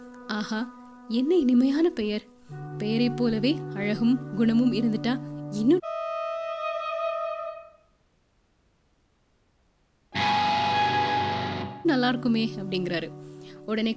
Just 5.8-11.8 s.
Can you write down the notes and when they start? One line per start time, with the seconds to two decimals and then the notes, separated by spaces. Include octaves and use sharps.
5.83 D#5 E5
10.15 G2 B2 G#5